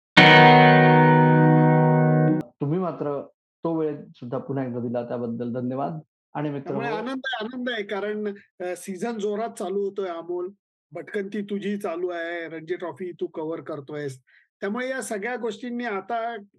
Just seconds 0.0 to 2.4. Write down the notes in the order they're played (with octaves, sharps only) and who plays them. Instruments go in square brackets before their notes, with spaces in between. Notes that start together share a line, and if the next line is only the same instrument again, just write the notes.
[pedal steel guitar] D#3 F#3 B3 D#4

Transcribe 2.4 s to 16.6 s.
तुम्ही मात्र तो वेळ सुद्धा पुन्हा एकदा दिला त्याबद्दल धन्यवाद. आणि मित्र आनंद आनंद आहे कारण सीझन जोरात चालू होतोय अमोल. भटकंती तुझी चालू आहे रणजी ट्रॉफी तू कव्हर करतोयस. त्यामुळे या सगळ्या गोष्टींनी आता